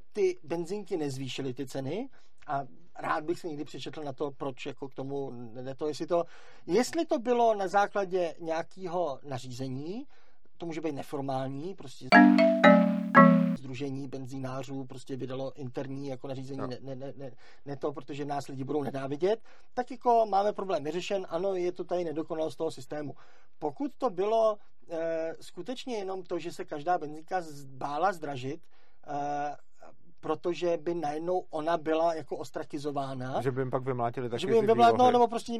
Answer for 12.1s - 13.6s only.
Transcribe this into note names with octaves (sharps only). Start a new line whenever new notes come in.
G3 B3 D4 F5
E5
F#3 A3 C4 D5
F3 G#3 B3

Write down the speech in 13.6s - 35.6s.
združení benzínářů prostě vydalo interní jako nařízení, no. ne, ne, ne, ne to, protože nás lidi budou nenávidět, tak jako máme problém vyřešen, ano, je to tady nedokonalost toho systému. Pokud to bylo e, skutečně jenom to, že se každá benzínka bála zdražit, e, protože by najednou ona byla jako ostrakizována. Že by jim pak vymlátili taky Že by jim vymlátili, no, nebo prostě